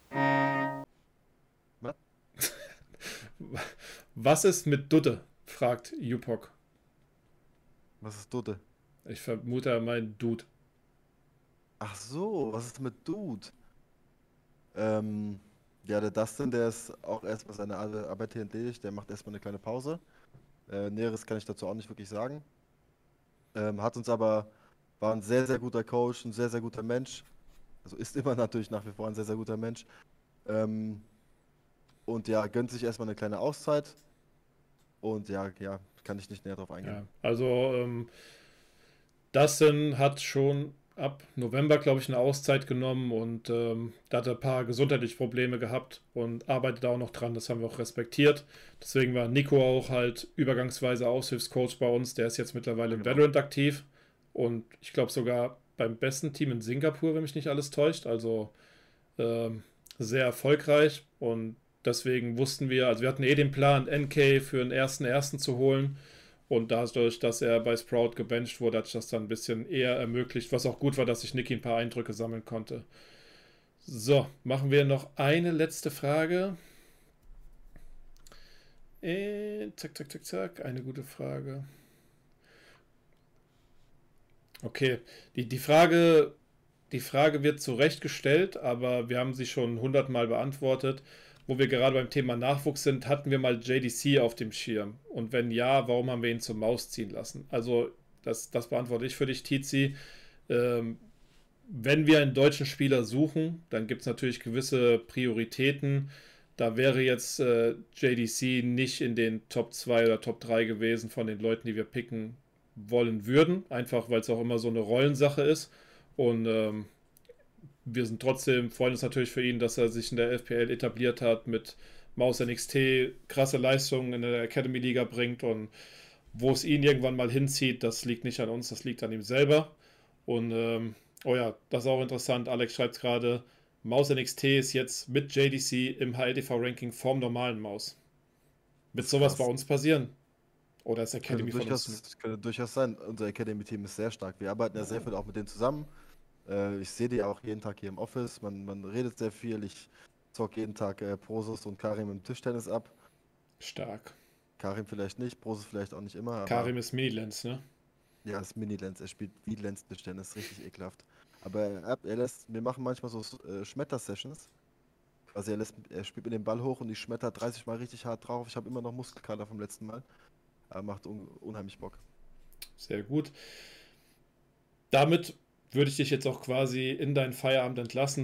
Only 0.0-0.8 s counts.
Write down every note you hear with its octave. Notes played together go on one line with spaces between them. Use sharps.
C#3 D#4